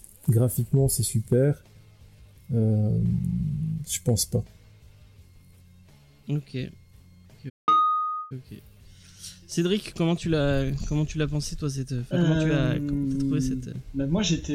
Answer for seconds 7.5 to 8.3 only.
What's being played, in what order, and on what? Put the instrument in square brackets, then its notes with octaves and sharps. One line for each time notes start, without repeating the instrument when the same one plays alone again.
[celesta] D#6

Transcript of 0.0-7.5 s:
graphiquement c'est super, euh, je pense pas. Ok. Ok,